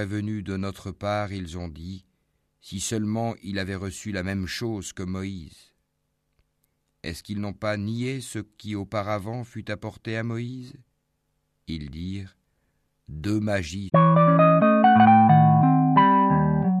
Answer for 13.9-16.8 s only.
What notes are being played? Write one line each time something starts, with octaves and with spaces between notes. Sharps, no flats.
E3 C#5
D5
C#4
D#5
A3 D#5
F#5
A2 F#5
G5
D#3 F#5
C4
G3 B5
D#2
F#3